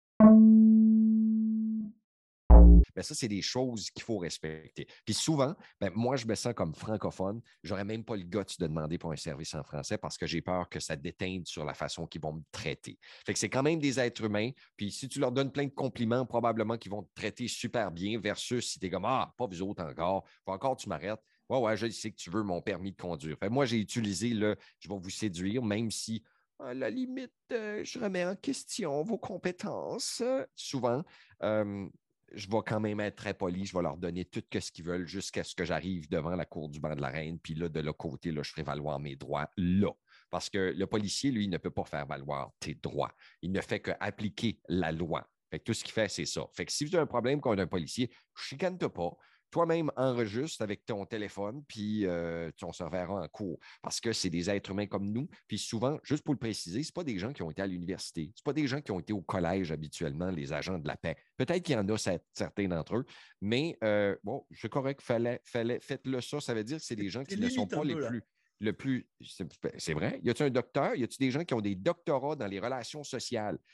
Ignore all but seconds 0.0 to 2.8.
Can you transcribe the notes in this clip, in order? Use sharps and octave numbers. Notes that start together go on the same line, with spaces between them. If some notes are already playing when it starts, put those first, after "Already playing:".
A3
A#1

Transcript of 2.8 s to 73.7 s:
Mais ça, c'est des choses qu'il faut respecter. Puis souvent, ben, moi, je me sens comme francophone. J'aurais même pas le guts de demander pour un service en français parce que j'ai peur que ça déteinde sur la façon qu'ils vont me traiter. Fait que c'est quand même des êtres humains. Puis si tu leur donnes plein de compliments, probablement qu'ils vont te traiter super bien versus si tu es comme Ah, pas vous autres encore, faut encore tu m'arrêtes. Ouais, ouais, je sais que tu veux mon permis de conduire. Moi, j'ai utilisé le je vais vous séduire, même si à la limite, euh, je remets en question vos compétences. Euh, Souvent, euh, je vais quand même être très poli. Je vais leur donner tout ce qu'ils veulent jusqu'à ce que j'arrive devant la cour du banc de la reine. Puis là, de l'autre côté, là, je ferai valoir mes droits là. Parce que le policier, lui, ne peut pas faire valoir tes droits. Il ne fait qu'appliquer la loi. Fait que tout ce qu'il fait, c'est ça. Fait que si vous avez un problème contre un policier, chicane-toi pas. Toi-même, enregistre avec ton téléphone, puis euh, on se reverra en cours. Parce que c'est des êtres humains comme nous. Puis souvent, juste pour le préciser, ce pas des gens qui ont été à l'université. Ce pas des gens qui ont été au collège habituellement, les agents de la paix. Peut-être qu'il y en a certains d'entre eux, mais euh, bon, c'est correct, fallait, fallait, faites-le ça. Ça veut dire que c'est des gens qui ne sont pas les là. plus le plus. C'est vrai? Y a-t-il un docteur? Y a-t-il des gens qui ont des doctorats dans les relations sociales?